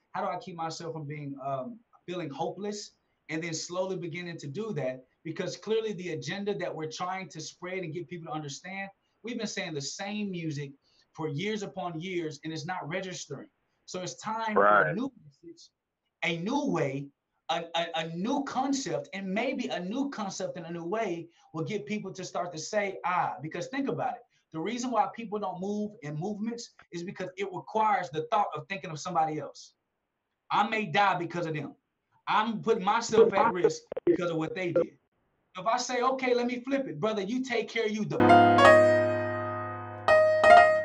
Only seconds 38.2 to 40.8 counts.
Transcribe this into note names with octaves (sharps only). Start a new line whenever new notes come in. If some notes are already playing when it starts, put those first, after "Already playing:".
Already playing: G#2 F3 B3 D#4
F5
C#5
D#5
D#5
D#5
F5
D#5